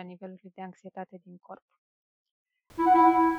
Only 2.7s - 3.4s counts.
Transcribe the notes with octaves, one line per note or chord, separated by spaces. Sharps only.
E4
F#5
E4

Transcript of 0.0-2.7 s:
nivelului de anxietate din corp.